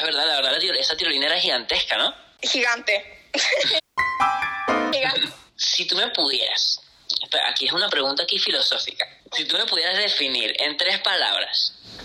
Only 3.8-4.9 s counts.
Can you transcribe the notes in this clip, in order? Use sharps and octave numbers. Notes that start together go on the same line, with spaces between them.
C6 B6
G5 G#5 B5 D6 E6 G6
G#6 A6 D7
A3 B3 D#4 C5 D#5 F5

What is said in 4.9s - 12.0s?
Si tú me pudieras, aquí es una pregunta aquí filosófica. Si tú me pudieras definir en tres palabras